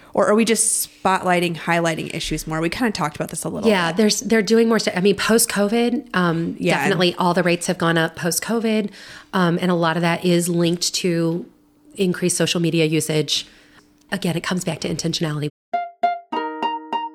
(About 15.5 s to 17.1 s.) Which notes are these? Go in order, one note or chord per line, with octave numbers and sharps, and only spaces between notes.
F5
F5
D#4 A#4 A#5
A#5
A#5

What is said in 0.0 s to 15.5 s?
Or are we just spotlighting, highlighting issues more? We kind of talked about this a little Yeah, bit. there's they're doing more stuff. I mean, post COVID, um, Yeah. definitely all the rates have gone up post COVID, um, and a lot of that is linked to increased social media usage. Again, it comes back to intentionality.